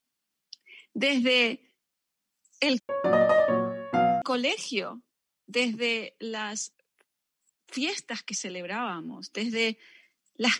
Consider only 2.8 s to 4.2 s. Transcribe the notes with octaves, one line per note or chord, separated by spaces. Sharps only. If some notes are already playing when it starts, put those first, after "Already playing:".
C#5
A#2 F#3 D5 D#5
D5
D#5
D5
A#2 F#3 C#5
B2 F#3 F5